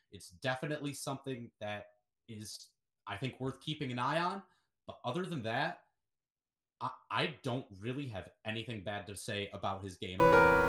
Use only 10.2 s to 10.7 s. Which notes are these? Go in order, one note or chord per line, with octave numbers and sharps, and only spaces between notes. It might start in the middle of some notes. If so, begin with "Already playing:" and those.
Already playing: C3 E3 B4 C#5
E2 A#4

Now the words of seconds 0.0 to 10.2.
It's definitely something that is, I think, worth keeping an eye on. But other than that, I, I don't really have anything bad to say about his game.